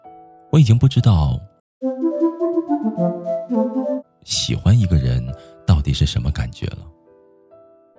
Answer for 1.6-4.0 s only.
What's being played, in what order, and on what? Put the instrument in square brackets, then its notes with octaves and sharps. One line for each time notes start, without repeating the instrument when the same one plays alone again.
[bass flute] C4 [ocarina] C5
[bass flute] E4
[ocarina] D5
[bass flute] E4
[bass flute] F4 [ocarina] E5
[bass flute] E4
[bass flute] D4 [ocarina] F5
[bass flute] A3
[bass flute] F3 [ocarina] E5
[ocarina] E5
[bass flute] B3
[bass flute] A3 [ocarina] C5
[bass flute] C4
[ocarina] D5